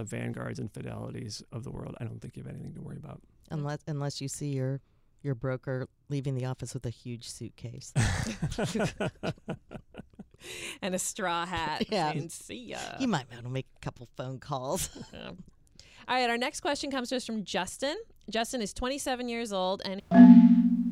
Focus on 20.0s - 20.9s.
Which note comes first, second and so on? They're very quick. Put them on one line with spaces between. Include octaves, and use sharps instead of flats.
F#3 B3 A#3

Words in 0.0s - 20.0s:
the vanguards and fidelities of the world, I don't think you have anything to worry about. unless unless you see your your broker leaving the office with a huge suitcase. And a straw hat. Yeah. And see ya. you might want to make a couple phone calls. Yeah. All right, our next question comes to us from Justin. Justin is 27 years old and